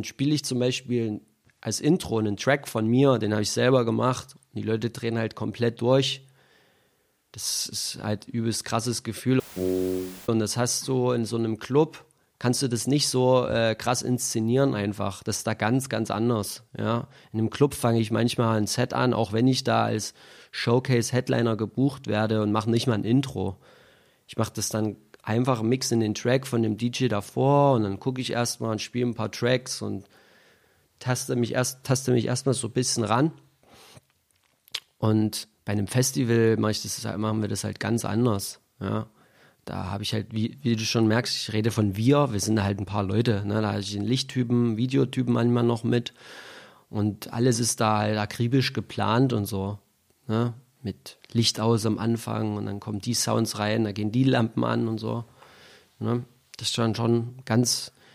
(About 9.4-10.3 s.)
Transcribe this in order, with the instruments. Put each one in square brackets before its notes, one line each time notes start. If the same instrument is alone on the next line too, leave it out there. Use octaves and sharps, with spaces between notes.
[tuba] F#2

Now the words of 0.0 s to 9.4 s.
spiele ich zum Beispiel als Intro einen Track von mir, den habe ich selber gemacht und die Leute drehen halt komplett durch das ist halt übelst krasses Gefühl